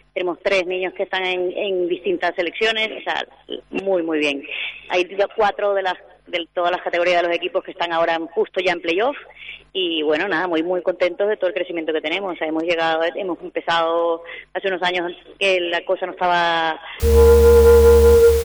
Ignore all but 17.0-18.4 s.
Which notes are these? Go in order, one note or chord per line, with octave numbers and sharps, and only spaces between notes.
D2 A#4